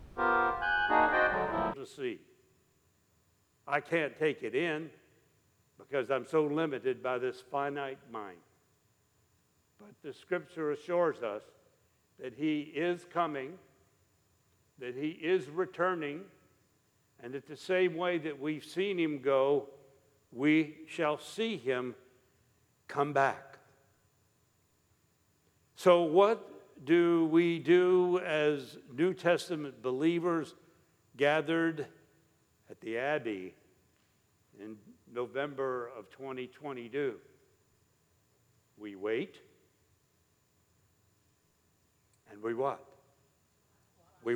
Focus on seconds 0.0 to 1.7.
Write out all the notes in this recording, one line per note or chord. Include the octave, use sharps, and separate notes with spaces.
B3 F4 G4 A#4 C5
G#5 F#6 G6
A#3 D4 D#4 F#4 G#4
F#4 C5 D5 D#5 G5
D3 F#3 G#3
D2 G2 A#2 F3 F#3 E4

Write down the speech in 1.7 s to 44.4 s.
to see. I can't take it in because I'm so limited by this finite mind. But the scripture assures us that he is coming, that he is returning, and that the same way that we've seen him go, we shall see him come back. So, what do we do as New Testament believers gathered at the Abbey in November of 2022? We wait and we what? We